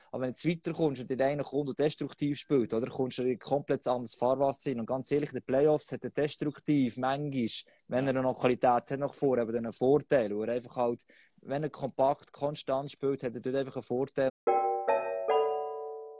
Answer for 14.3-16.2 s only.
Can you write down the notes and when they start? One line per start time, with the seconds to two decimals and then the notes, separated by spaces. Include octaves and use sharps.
14.47 F#4 A#4 D5 G5
14.88 A#4 C#5 E5 A5
15.28 A4 D5 F#5 B5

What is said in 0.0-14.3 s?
Aber wenn du jetzt weiterkommst und der eine kommt und destruktiv spielt, oder kommst du in ein komplett anderes Fahrwasser hin. Und ganz ehrlich, in den Playoffs hat er destruktiv, manchmal, wenn er noch Qualität hat nach vorne, aber dann einen Vorteil. Wo er einfach halt, wenn er kompakt, konstant spielt, hat er dort einfach einen Vorteil.